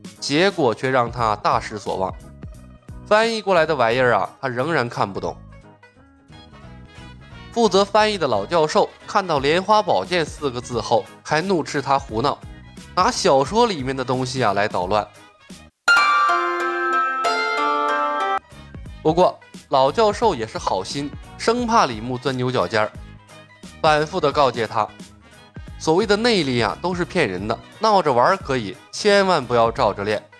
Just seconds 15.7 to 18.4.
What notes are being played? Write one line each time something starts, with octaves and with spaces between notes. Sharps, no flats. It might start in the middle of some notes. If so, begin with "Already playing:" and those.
F6
C4 D6
F4
C4
C4
A4 F5
D4
C4
G4